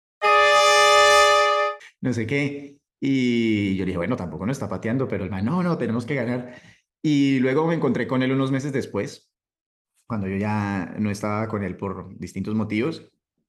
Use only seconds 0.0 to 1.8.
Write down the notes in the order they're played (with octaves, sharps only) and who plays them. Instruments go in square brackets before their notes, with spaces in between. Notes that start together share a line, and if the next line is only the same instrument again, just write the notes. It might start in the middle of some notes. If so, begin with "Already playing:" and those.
[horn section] G#4 D5